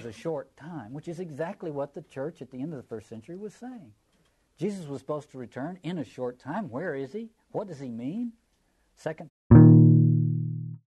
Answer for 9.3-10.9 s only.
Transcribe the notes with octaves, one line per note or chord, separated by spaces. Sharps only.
A#2 D#3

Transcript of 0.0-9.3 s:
a short time, which is exactly what the church at the end of the first century was saying. Jesus was supposed to return in a short time. Where is he? What does he mean? Second